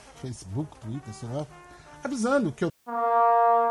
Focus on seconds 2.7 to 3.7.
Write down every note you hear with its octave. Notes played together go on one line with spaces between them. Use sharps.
A#3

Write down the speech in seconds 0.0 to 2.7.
Facebook, Twitter, sei lá, avisando que eu